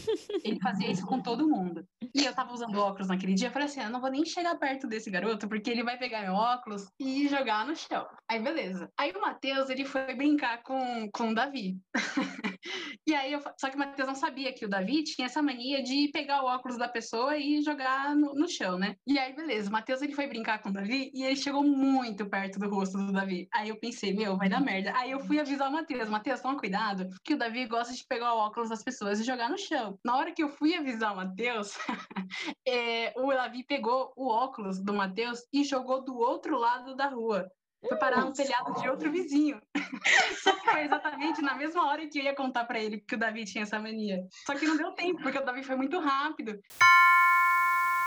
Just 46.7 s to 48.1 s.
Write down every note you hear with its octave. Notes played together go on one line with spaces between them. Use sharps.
C6 F6 A6 C#7